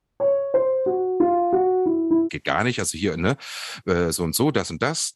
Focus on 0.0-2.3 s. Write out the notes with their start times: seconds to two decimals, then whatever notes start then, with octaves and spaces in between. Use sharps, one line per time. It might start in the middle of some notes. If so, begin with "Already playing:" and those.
0.20 C#5
0.54 C5
0.86 F#4
1.20 F4
1.53 F#4
1.86 E4
2.10 E4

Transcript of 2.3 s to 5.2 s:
geht gar nicht. Also hier, ne, äh, so und so, das und das.